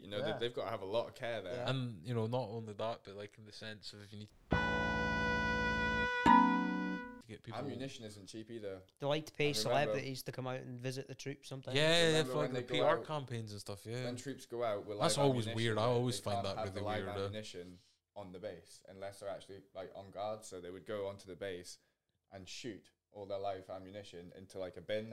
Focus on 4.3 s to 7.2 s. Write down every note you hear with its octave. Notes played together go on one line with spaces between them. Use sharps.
A1 D2 G2 B4
F#3 A#3 C4 D4 A#5 B5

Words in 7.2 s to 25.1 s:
to get people. Ammunition isn't cheap either. They like to pay celebrities to come out and visit the troops sometimes. Yeah, Remember for like when the PR out- campaigns and stuff. Yeah, When troops go out with That's always weird. I always find that really live weird, uh. ammunition on the base unless they're actually like on guard. So they would go onto the base and shoot all their live ammunition into like a bin.